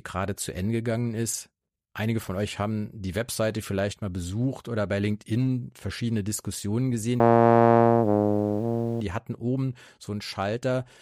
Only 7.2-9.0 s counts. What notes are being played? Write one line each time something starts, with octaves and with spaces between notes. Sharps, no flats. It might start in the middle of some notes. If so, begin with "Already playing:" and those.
Already playing: A#2
G#2
A#2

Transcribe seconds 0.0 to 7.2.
gerade zu Ende gegangen ist. Einige von euch haben die Webseite vielleicht mal besucht oder bei LinkedIn verschiedene Diskussionen gesehen.